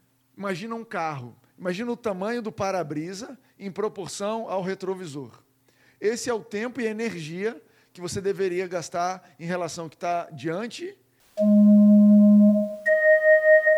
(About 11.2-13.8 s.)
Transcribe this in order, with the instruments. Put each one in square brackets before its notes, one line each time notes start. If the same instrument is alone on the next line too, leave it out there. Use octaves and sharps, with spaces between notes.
[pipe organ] G#3
D#5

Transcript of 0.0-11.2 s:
imagina um carro, imagina o tamanho do para-brisa em proporção ao retrovisor. Esse é o tempo e a energia que você deveria gastar em relação ao que está diante